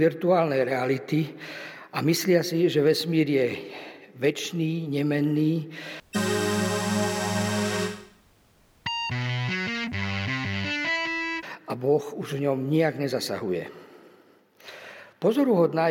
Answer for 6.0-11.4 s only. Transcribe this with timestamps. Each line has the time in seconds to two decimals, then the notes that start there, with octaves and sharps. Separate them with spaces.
6.13 G#2 F#3 G#3 G6 A#6 E7
8.87 A#5
9.10 B2
9.48 F#3
9.67 A#3
9.93 G2
10.27 C3
10.44 G2
10.65 D4
10.85 E4
11.07 E4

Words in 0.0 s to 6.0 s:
virtuálnej reality a myslia si, že vesmír je väčší, nemenný